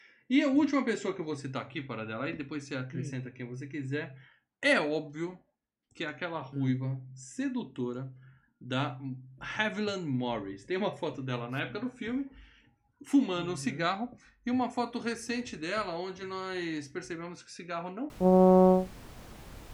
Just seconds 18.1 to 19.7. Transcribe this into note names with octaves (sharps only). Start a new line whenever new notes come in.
F#3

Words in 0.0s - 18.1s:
E a última pessoa que eu vou citar aqui, para dela, e depois você acrescenta quem você quiser, é óbvio que é aquela ruiva sedutora da Haviland Morris. Tem uma foto dela na época do filme, fumando um cigarro, e uma foto recente dela, onde nós percebemos que o cigarro não